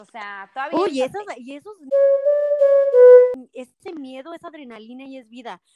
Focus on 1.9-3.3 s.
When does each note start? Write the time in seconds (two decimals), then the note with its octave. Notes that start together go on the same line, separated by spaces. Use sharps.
1.92 C#5
2.25 D5
2.59 C#5
2.92 B4